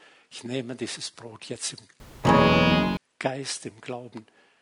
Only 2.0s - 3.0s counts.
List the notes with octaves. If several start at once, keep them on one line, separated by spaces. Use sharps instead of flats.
F#1 B1 E2 C#3 G#3